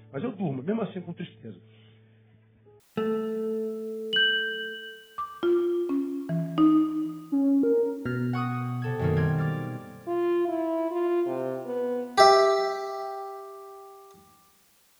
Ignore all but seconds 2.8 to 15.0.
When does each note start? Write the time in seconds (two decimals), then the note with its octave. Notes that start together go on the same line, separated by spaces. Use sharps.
2.97 A3
4.13 G6 F#7
5.18 D6
5.43 F4
5.89 C#4
6.29 E3
6.58 D#4
7.32 C#4
7.63 A#4
8.05 B2 F6
8.33 F#5 C#6 D#6
8.82 C3 A4 G#6
8.99 F#2 D#3 A#3
9.17 G3 C4 G#6
9.38 D6 F6 A6
10.07 F4
10.48 E4
10.91 F4
11.26 C3
11.66 B3
12.18 G4 E5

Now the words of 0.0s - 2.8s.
Mas eu durmo, mesmo assim com tristeza.